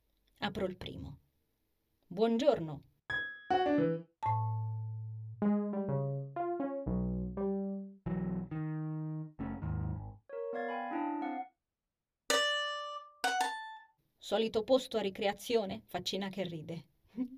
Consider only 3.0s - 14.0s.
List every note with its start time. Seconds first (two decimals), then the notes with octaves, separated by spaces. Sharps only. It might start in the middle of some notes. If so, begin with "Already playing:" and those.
3.10 G#6
3.50 F#4
3.66 D4
3.78 E3
4.23 A2 A5
5.42 G#3
5.73 G3
5.88 C#3
6.36 F4
6.60 C#4
6.86 B1
7.37 G3
8.06 B1 E3 F#3
8.51 D#3
9.39 F#1 A3 C#4
9.62 D#2 G#2 D#3
9.95 G#1
10.29 A#4 C#5
10.53 B3 D5 F5 G#6 A6
10.69 F5 G5 G#5 B5
10.91 C#4 D4 E4 D#5 A5
11.22 C4 F5 F#5
12.30 D5
13.24 F#5
13.41 A5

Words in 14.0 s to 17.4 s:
solito posto a ricreazione? Faccina che ride.